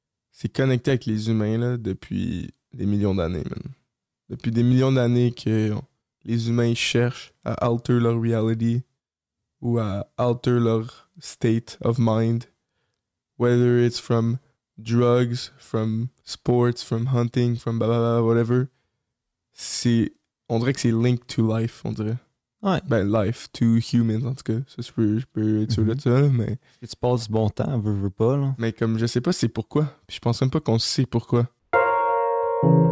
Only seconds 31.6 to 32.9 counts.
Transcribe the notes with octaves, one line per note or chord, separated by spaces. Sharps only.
A#4 C5 C#5 F5
C#3 E3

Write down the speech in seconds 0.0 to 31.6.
c'est connecté avec les humains là, depuis des millions d'années, man. Depuis des millions d'années que les humains cherchent à alter leur reality ou à alter leur state of mind, whether it's from drugs, from sports, from hunting, from blah, blah, blah, whatever. C'est on dirait que c'est linked to life, on dirait. Ouais. Ben, life, to humans, en tout cas. Ça, je peux, je peux être sûr Mhm. de ça, mais, tu passes du bon temps, veux, veux pas. Là. mais comme je sais pas c'est pourquoi. Puis je pense même pas qu'on sait pourquoi.